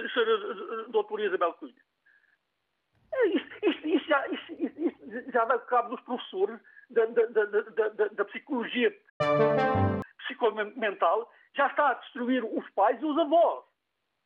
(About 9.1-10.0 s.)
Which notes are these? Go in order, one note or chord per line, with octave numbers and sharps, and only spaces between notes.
D3 D5
A3
C4
G2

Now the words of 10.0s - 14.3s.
psicomental, já está a destruir os pais e os avós.